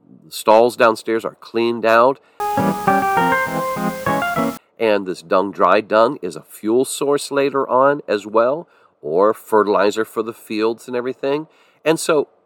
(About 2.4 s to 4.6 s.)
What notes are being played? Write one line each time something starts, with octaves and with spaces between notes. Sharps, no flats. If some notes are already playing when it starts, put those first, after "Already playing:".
Already playing: G#4
E3 G3 A#3 C#4
G3 C#4 G4
G4
F3 C4 A#4
C5
E3 G#3 C4
F3 G#3 C4
E3 G#3 C#4 C#5
F5
E3 A#3 C#4 E5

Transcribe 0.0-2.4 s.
stalls downstairs are cleaned out,